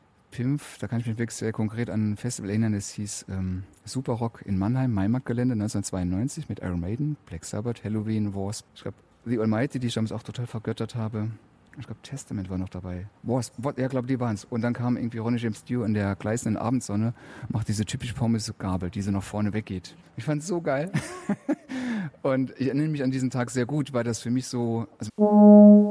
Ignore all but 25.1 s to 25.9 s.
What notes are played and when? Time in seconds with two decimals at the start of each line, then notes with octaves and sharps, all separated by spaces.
25.20 G#3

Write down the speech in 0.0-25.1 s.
Pimpf, da kann ich mich wirklich sehr konkret an ein Festival erinnern, das hieß ähm, Super Rock in Mannheim, Maimarkt-Gelände 1992 mit Iron Maiden, Black Sabbath, Halloween, Wasp. Ich glaube, The Almighty, die ich damals auch total vergöttert habe. Ich glaube, Testament war noch dabei. Wasp, ja, glaube die waren's. Und dann kam irgendwie Ronnie James Dio in der gleißenden Abendsonne, macht diese typische Pommes-Gabel, die so nach vorne weggeht. Ich fand's so geil. Und ich erinnere mich an diesen Tag sehr gut, weil das für mich so, also